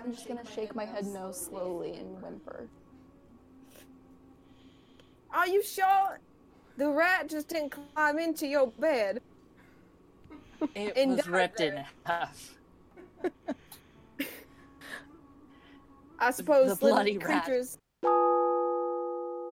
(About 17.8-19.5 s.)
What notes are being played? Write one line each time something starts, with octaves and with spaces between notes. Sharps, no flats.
F4 B4 G#5 A5 D#6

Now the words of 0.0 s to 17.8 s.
I'm just gonna shake my head no slowly and whimper. are you sure the rat just didn't climb into your bed? It And was die ripped in half. I suppose the little bloody rat creatures.